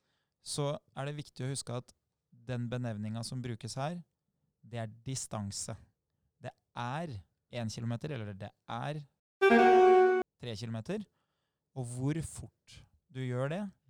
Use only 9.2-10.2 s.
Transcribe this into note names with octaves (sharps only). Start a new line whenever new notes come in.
G4
A#3
F#4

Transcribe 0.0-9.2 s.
Så er det viktig å huske at den benevninga som brukes her, det er distanse. Det er 1 km, eller det er